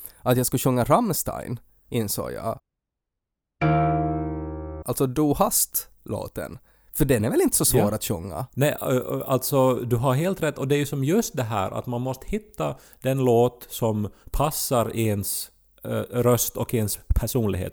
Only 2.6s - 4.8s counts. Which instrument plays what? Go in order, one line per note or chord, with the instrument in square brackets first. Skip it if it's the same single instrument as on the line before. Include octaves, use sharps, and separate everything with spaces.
[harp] D#2 E4 F5 D7